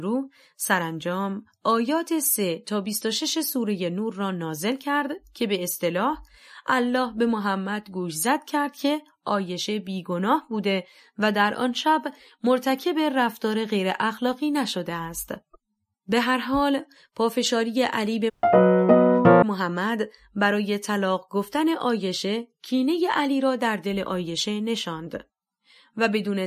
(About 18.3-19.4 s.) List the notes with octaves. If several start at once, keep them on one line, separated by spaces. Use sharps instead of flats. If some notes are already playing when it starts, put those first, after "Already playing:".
F5
F#3 B4 D#5
B3 B4 D#5
F3 A#4 C#5